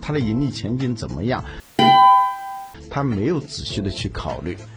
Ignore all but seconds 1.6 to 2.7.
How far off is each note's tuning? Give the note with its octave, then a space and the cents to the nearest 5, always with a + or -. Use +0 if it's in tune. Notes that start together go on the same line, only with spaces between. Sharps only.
G5 +0 B5 +30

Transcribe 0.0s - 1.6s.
它的盈利前景怎么样？